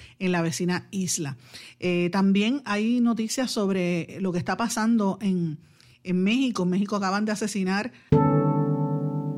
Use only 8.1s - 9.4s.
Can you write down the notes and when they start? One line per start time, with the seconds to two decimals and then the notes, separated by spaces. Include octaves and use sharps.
8.12 D3 D#3 G3 B3 C#4 A4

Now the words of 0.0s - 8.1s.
en la vecina isla. Eh, también hay noticias sobre lo que está pasando en, en México. En México acaban de asesinar